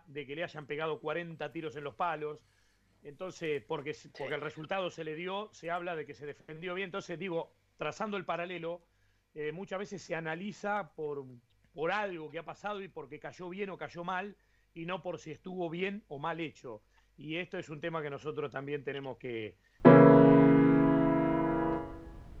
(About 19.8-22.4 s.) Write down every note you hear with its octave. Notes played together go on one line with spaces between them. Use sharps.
C#3 E3 A#3 C#4 E4 B4